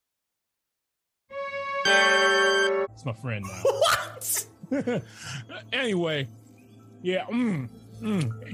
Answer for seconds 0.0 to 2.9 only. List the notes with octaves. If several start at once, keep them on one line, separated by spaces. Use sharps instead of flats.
C#5
G3 A3 G6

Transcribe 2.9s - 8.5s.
It's my friend now. What? anyway, yeah. Mm, mm.